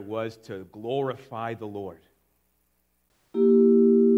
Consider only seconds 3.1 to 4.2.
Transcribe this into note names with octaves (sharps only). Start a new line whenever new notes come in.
A#3 E4 G4